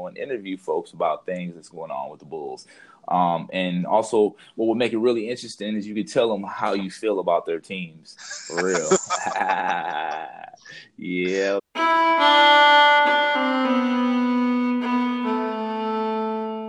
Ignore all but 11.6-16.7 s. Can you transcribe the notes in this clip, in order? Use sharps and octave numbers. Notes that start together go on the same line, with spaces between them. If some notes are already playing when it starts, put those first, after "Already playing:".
E4
D4
D4
C4
B3
B3
A3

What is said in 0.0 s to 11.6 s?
and interview folks about things that's going on with the Bulls. Um, and also, what would make it really interesting is you could tell them how you feel about their teams, for real. yeah,